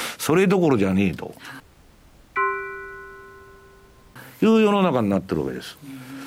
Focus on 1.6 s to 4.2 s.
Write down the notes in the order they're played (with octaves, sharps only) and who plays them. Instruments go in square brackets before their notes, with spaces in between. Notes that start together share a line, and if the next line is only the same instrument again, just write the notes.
[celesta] G4 C6 E6 F#6 B6 D7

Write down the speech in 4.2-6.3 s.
いう世の中になってるわけです。